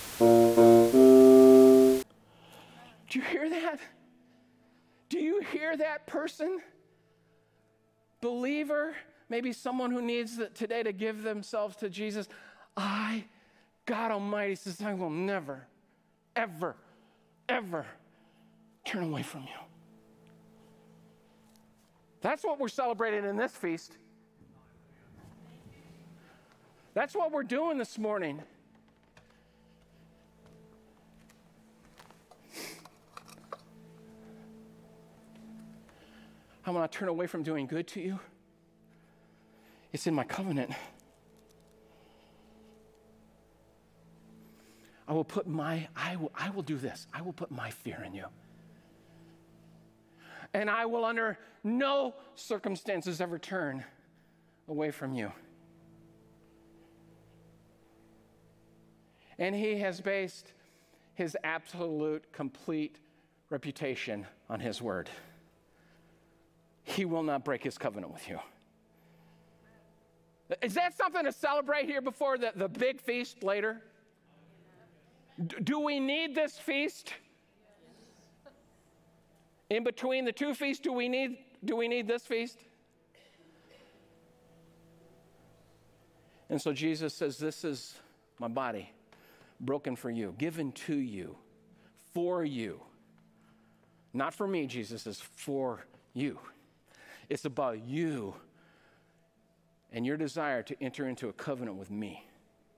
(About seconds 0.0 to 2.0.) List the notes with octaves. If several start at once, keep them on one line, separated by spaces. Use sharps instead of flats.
A#2
A#2
C3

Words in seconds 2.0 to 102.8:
Do you hear that? Do you hear that person? Believer, maybe someone who needs today to give themselves to Jesus. I, God Almighty, says, I will never, ever, ever turn away from you. That's what we're celebrating in this feast. That's what we're doing this morning. I will not turn away from doing good to you. It's in my covenant. I will put my, I will, I will do this. I will put my fear in you. And I will, under no circumstances, ever turn away from you. And he has based his absolute, complete reputation on his word he will not break his covenant with you. Is that something to celebrate here before the, the big feast later? Do we need this feast? In between the two feasts, do we need, do we need this feast? And so Jesus says, This is my body, broken for you, given to you, for you. Not for me, Jesus says, for you. It's about you and your desire to enter into a covenant with me.